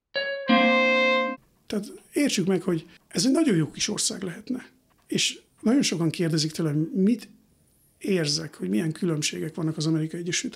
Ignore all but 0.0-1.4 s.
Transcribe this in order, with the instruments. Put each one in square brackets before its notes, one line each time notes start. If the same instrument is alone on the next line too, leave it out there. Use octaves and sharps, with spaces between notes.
[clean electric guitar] C#5
[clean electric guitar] A#3 C4 D4 [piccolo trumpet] C5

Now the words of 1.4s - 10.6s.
Tehát értsük meg, hogy ez egy nagyon jó kis ország lehetne. És nagyon sokan kérdezik tőlem, mit érzek, hogy milyen különbségek vannak az Amerikai Egyesült